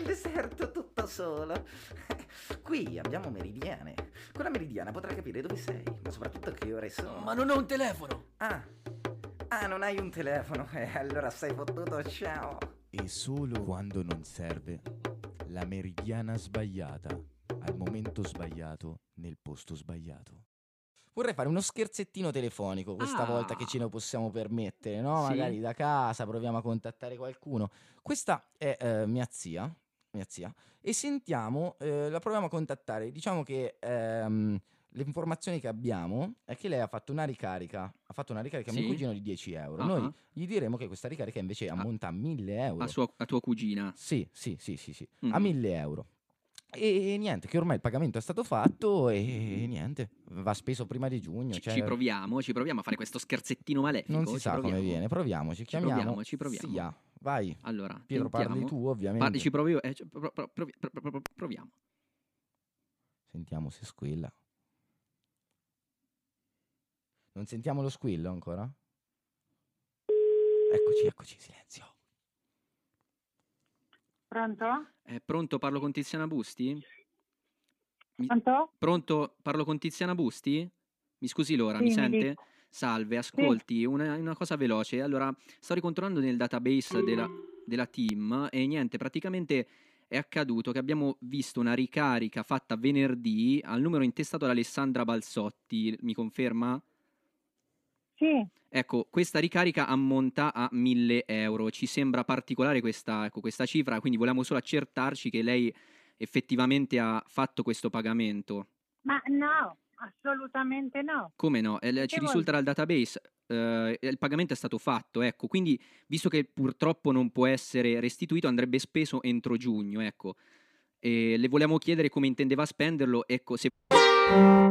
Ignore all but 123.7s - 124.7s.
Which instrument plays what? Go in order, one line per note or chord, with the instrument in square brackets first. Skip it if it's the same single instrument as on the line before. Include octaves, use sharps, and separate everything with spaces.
[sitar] C4 G4 A#4
[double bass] G3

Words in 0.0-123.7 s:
deserto tutto solo. Qui abbiamo meridiane. Con la meridiana potrai capire dove sei, ma soprattutto che ore sono. Ma non ho un telefono. Ah. Ah, non hai un telefono. Eh, allora sei fottuto, ciao. E solo quando non serve, la meridiana sbagliata, al momento sbagliato, nel posto sbagliato. Vorrei fare uno scherzettino telefonico questa Ah. volta che ce lo possiamo permettere, no? Sì. Magari da casa proviamo a contattare qualcuno. Questa è eh, mia zia, mia zia, e sentiamo, eh, la proviamo a contattare. Diciamo che ehm, le informazioni che abbiamo è che lei ha fatto una ricarica, ha fatto una ricarica a mio Sì. cugino di 10 euro. Ah. Noi gli diremo che questa ricarica invece ammonta a 1000 euro. A, sua- a tua cugina. Sì, sì, sì, sì, sì. Mhm. a 1000 euro. E niente, che ormai il pagamento è stato fatto e niente, va speso prima di giugno. Ci, cioè, ci proviamo, ci proviamo a fare questo scherzettino malefico. Non si ci sa come proviamo. viene, proviamoci, Ci chiamiamo. proviamo, ci proviamo. Sia, vai. Allora, Pietro, parli tu ovviamente. Parli, ci provo io. eh, ci- pro- pro- provi- pro- pro- pro- proviamo. Sentiamo se squilla. Non sentiamo lo squillo ancora? Eccoci, eccoci, silenzio. Pronto? Eh, pronto, parlo con Tiziana Busti? Mi- Pronto? Pronto, parlo con Tiziana Busti? Mi scusi Lora, Sì, mi mi sente? dica. Salve, ascolti, una, una cosa veloce. Allora, sto ricontrollando nel database della, della team e niente, praticamente è accaduto che abbiamo visto una ricarica fatta venerdì al numero intestato da Alessandra Balsotti. Mi conferma? Sì. Ecco, questa ricarica ammonta a 1000 euro. Ci sembra particolare questa, ecco, questa cifra, quindi volevamo solo accertarci che lei effettivamente ha fatto questo pagamento. Ma no, assolutamente no. Come no? Eh, ci risulta dal database, eh, il pagamento è stato fatto, ecco, quindi visto che purtroppo non può essere restituito, andrebbe speso entro giugno, ecco. E le volevamo chiedere come intendeva spenderlo, ecco, se